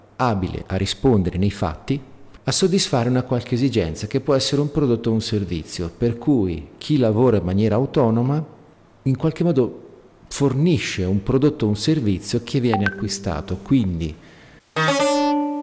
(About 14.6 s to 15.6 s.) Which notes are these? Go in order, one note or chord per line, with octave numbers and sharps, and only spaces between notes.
D#3
C#4
D4